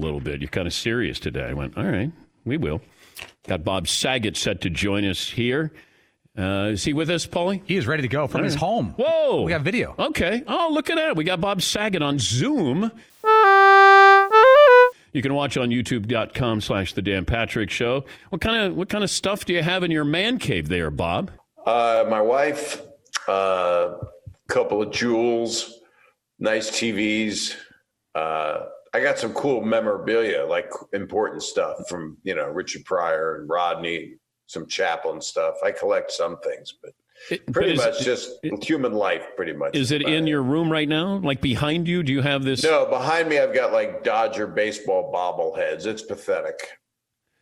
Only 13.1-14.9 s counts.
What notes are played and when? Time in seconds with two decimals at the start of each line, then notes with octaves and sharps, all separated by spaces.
13.26 A4
13.44 G4
14.32 A4
14.44 C5
14.56 D5
14.67 B4